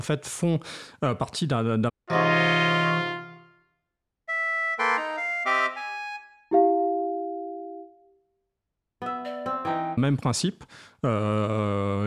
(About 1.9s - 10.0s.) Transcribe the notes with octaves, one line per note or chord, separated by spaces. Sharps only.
G#2 C3 E3 F4 C#5 D#5
E5
A#3 A4 B4 G5 C6
D#4 A#5
F5
C4 G4 D#5 E5 D6 F6
G#5
E4 G4 F5
B3 E5
D5
C4
E3 D#4 G5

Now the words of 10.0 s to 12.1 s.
même principe. Euh,